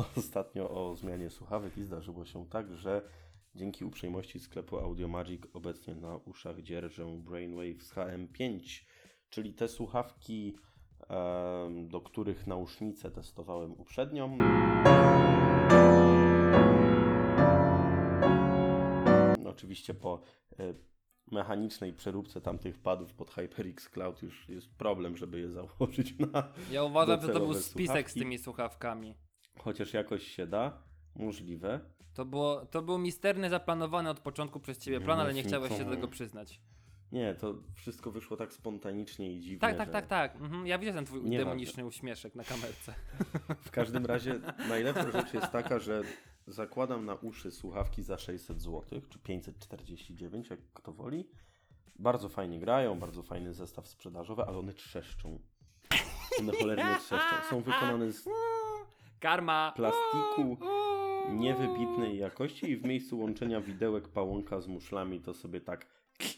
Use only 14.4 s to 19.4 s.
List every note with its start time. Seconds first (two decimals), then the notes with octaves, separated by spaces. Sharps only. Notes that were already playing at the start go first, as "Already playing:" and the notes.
Already playing: B1 A2 F3 G#3
14.85 F1 F2 C#3 F3 C#5
15.69 F2 F3 G#3 B3 D5
16.53 B1 A2 F3 G#3 B3 C#5
17.37 F#1 F2 C#3 D5
18.22 D2 C#3 F#3 C#4 C#5
19.05 G#2 F#3 B3 D5